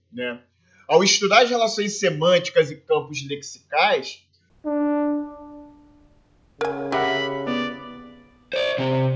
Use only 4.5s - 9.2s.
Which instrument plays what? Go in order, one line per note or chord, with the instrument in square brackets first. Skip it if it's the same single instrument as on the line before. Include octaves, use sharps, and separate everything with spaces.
[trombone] D4
[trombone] C#3 [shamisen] A#4 G#5
[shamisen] G4 [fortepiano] A#4 E5 F#5 [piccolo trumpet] B5
[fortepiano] B3 [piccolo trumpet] D5
[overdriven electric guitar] C5 D5
C3 C4